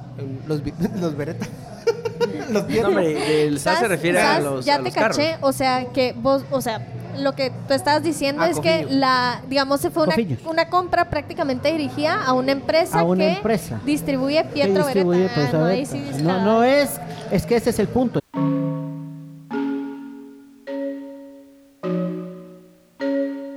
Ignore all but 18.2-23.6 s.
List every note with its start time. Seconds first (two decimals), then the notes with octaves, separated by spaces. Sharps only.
18.34 D#3 F#3 C#4
19.51 A#3 C#4 G#4
20.67 C#4 G#4 C#5
21.83 F3 A#3 D#4 F#4 C#5
23.00 C#4 G#4 C#5